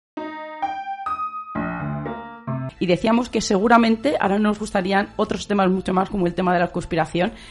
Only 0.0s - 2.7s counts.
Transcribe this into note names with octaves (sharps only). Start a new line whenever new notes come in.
D#4
G5
D#6
A#1
D2
A#3
C3